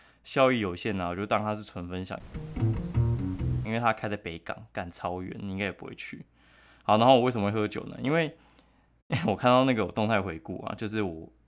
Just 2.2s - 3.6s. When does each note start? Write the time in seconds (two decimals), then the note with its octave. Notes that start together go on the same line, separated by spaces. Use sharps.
2.34 D#3
2.56 A2 B3
2.73 D#3 F3
2.94 D#2 A#2
3.18 F#2
3.39 B1 E2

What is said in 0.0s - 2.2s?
效益有限啊，我就当他是纯分享。